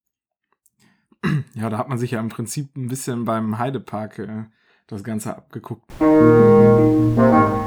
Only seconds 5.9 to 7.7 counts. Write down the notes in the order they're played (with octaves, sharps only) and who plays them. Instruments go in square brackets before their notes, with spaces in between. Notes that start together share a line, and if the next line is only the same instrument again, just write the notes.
[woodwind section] D#3 [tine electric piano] D#4
[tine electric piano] A#2
G#3
A#2
D#4
A#2
[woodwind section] C3 [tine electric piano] A#3
[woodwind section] D#3
[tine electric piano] G#2